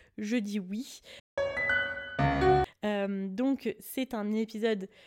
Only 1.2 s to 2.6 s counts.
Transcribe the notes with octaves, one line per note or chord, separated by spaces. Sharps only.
C#5
B6
F#6
C#2
F#4